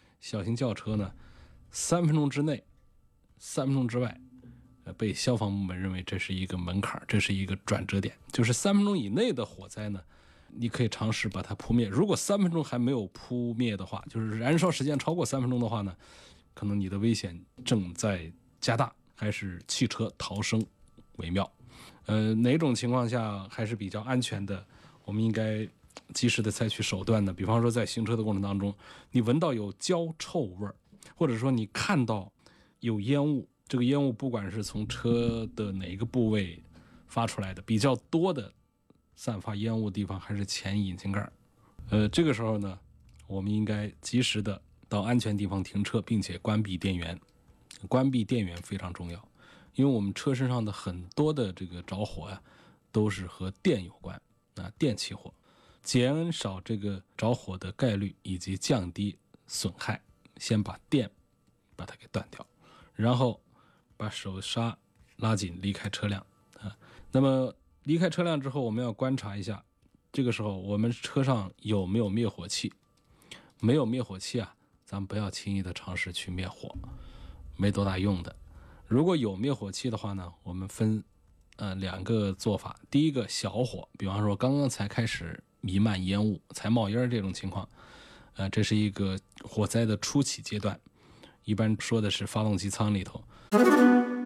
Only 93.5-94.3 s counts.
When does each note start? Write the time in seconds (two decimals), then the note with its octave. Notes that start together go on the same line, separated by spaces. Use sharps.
93.52 G#3
93.58 B3
93.65 F#4
93.71 D4
93.77 B3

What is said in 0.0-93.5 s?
小型轿车呢，三分钟之内，三分钟之外。被消防部门认为这是一个门槛，这是一个转折点，就是三分钟以内的火灾呢，你可以尝试把它扑灭。如果三分钟还没有扑灭的话，就是燃烧时间超过三分钟的话呢，可能你的危险正在加大，还是汽车逃生为妙。呃，哪种情况下还是比较安全的？我们应该及时的采取手段呢？比方说在行车的过程当中，你闻到有焦臭味儿，或者说你看到有烟雾。这个烟雾不管是从车的哪一个部位发出来的，比较多的散发烟雾的地方还是前引擎盖呃，这个时候呢，我们应该及时的到安全地方停车，并且关闭电源。关闭电源非常重要，因为我们车身上的很多的这个着火呀，都是和电有关啊，电起火，减少这个着火的概率以及降低损害，先把电把它给断掉，然后。把手刹拉紧，离开车辆啊。那么离开车辆之后，我们要观察一下，这个时候我们车上有没有灭火器？没有灭火器啊，咱不要轻易的尝试去灭火，没多大用的。如果有灭火器的话呢，我们分呃两个做法。第一个小火，比方说刚刚才开始弥漫烟雾，才冒烟这种情况。呃，这是一个火灾的初期阶段，一般说的是发动机舱里头，